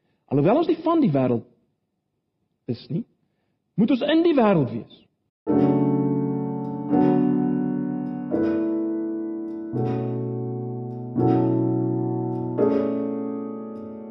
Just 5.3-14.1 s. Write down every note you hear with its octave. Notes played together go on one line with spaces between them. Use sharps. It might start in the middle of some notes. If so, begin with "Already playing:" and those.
C#3 F#3 A3 D4 A4
D3 F#3 B3
A3 E4 B4 D5
B2 A3 C#4
B2 F#3 C#4 E4 A4
A3 C#4 G#4 D5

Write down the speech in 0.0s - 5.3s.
Alhoewel ons nie van die wêreld is nie, moet ons in die wêreld wees.